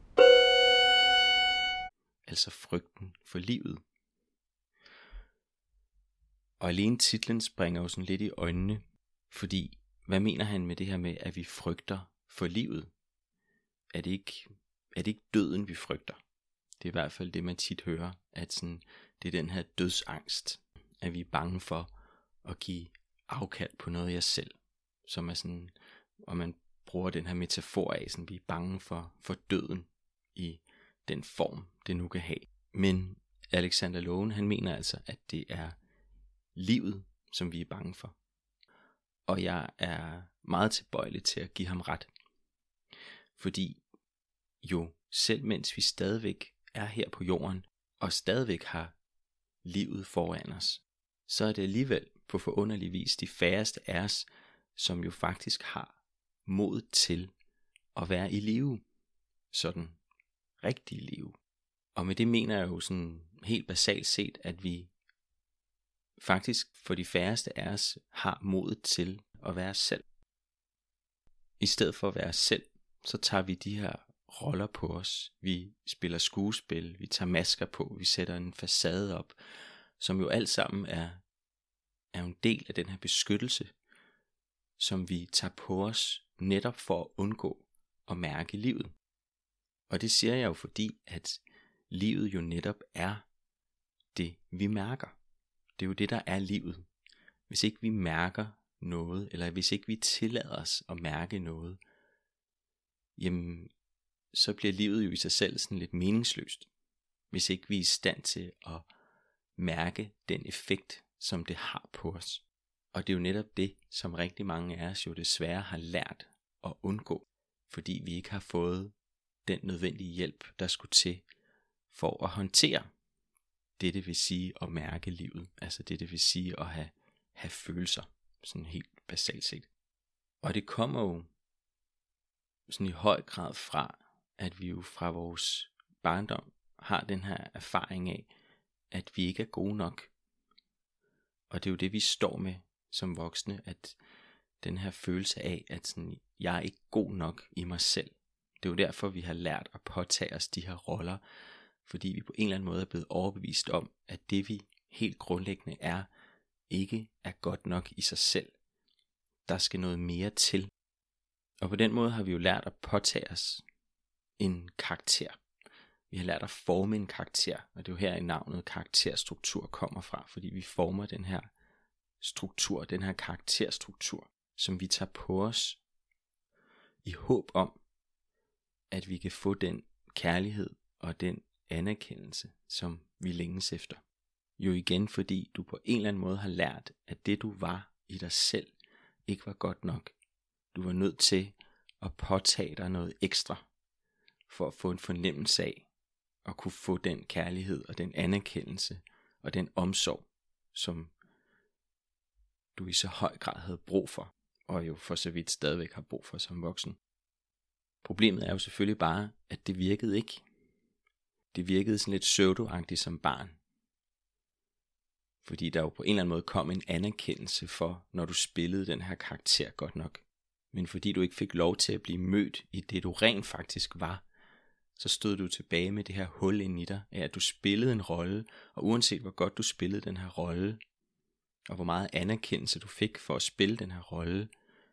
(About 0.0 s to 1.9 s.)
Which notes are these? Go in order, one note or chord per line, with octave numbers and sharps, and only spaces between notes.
B4 C5 F#5